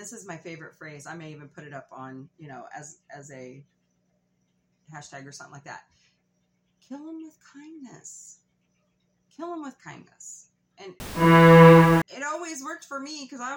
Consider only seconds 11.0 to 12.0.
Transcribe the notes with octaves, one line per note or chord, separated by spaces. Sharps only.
E3